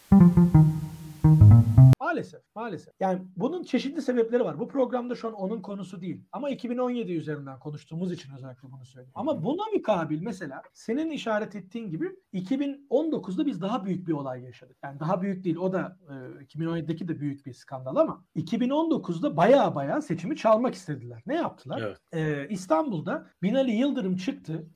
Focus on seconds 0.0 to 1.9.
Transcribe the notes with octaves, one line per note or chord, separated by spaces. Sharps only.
G3
F3
F3
D#3
D#3
G#2
A#2
C3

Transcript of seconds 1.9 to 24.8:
Maalesef. Maalesef. Yani bunun çeşitli sebepleri var. Bu programda şu an onun konusu değil. Ama 2017 üzerinden konuştuğumuz için özellikle bunu söylüyorum. Ama buna mukabil mesela senin işaret ettiğin gibi 2019'da biz daha büyük bir olay yaşadık. Yani daha büyük değil. O da e, 2017'deki de büyük bir skandal ama 2019'da baya baya seçimi çalmak istediler. Ne yaptılar? Evet. Ee, İstanbul'da Binali Yıldırım çıktı.